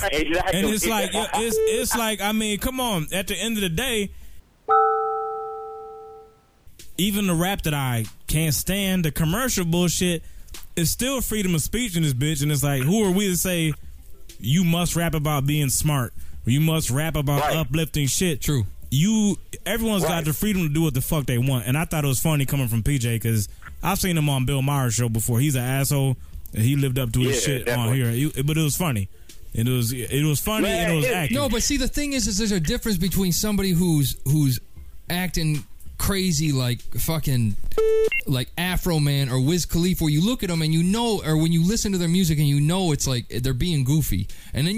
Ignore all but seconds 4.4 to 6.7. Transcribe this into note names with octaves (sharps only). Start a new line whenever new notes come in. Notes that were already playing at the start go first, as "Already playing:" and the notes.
A4 G5 D#6 E6 F#6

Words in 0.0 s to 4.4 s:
Exactly. And it's like it's it's like I mean, come on. At the end of the day,